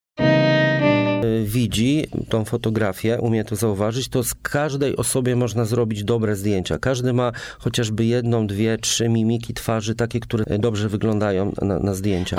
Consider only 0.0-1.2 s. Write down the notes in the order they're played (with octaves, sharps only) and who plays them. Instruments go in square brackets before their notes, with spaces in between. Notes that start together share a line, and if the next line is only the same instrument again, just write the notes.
[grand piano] C#2 C3 E3 G3 A#3 [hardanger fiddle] D#4
[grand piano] A#2 G3 B3 [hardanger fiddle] D4